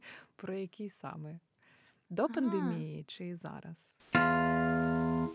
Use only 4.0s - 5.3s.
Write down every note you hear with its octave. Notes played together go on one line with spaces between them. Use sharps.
E2 F4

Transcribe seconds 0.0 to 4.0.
Про які саме? До ага. пандемії чи зараз?